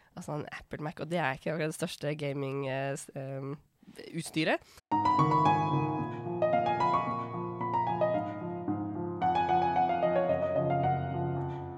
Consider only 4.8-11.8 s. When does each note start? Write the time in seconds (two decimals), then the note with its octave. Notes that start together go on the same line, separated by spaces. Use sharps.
4.92 G#2 A#5
5.05 B5
5.18 D#3 C#6
5.31 B5
5.45 G#2 G#5
5.73 D#3
5.99 A#2
6.26 F3
6.42 D#5
6.53 A#2 F5
6.66 G#5
6.79 F3 B5
6.94 C#6
7.07 A#2
7.33 F3
7.60 A#2 B5
7.74 A#5
7.87 F3 G#5
8.01 D#5
8.14 G#2 F5
8.41 F3
8.68 G#2
8.95 F3
9.21 F2 F#5
9.35 G#5
9.49 F3 F#5
9.62 G#5
9.76 F2 F#5
9.89 F5
10.03 F3 D#5
10.16 C#5
10.29 F#2 D#5
10.42 D#5
10.56 C#3 F3 D#5
10.70 F5
10.83 F#2 F#5
11.11 C#3 F3
11.36 F2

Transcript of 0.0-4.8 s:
Altså en Apple Mac, og det er ikke akkurat det største gaming-utstyret.